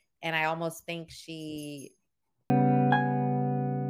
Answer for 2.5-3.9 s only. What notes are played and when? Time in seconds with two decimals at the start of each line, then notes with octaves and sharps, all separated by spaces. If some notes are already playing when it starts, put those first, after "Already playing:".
Already playing: C#3 G3 B3
2.92 G#5